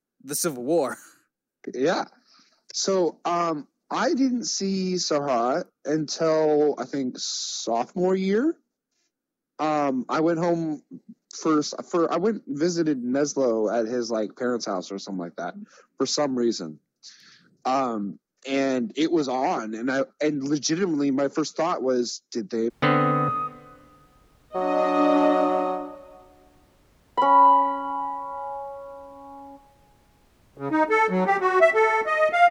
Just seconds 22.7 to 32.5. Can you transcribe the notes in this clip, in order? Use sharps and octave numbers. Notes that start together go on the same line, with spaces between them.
D3 B3 C4 D#6
F#3 D4 D#5
C#4 B5
C#3
D#4
A4
F#3
G4
F#4
E5
A4
D#5
F5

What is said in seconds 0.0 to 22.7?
the Civil War. yeah. So um, I didn't see Sahara until I think sophomore year. Um, I went home first for I went and visited Neslo at his like parents' house or something like that for some reason. Um, and it was on, and I and legitimately my first thought was, did they